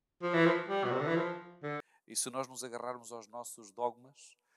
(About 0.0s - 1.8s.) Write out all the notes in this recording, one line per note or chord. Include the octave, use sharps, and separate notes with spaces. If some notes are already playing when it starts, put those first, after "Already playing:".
F3
E3
F3
G3
B2
C3
D3
E3
F3
D3